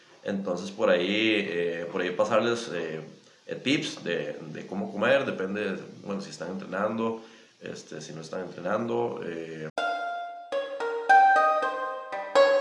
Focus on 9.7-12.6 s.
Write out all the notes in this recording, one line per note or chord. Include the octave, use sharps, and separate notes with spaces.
F5
C#5
A#4
G5
D#5
C5
G3
C#5